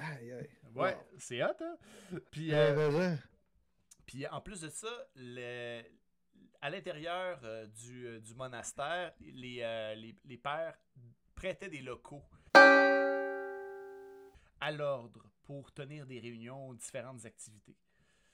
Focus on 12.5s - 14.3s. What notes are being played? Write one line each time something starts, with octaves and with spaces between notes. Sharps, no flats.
C#4 G4